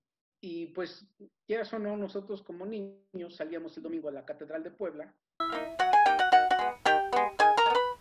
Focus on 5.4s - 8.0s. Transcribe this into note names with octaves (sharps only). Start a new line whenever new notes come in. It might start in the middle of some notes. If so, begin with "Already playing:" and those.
Already playing: E4 E5
A#3 D#4
F#3 F#4 F#5
G#4 G#5
A#3 D#4 G4 G5
F#4 F#5
D#3 F#4 F#5
F#4 F#5
G#3 B3
D#3 G4 G5
G#3 B3
D#3 G#4 G#5
A#4 A#5
G#3
B3
B4 B5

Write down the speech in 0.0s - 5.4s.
Y pues, quieras o no, nosotros como niños salíamos el domingo a la Catedral de Puebla